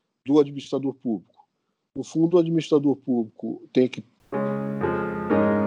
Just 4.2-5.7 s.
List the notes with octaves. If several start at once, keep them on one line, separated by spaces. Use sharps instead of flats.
C#3 G#3 C#4
F2 F3 G#3
G#2 G#3 C#4 A#4 D#5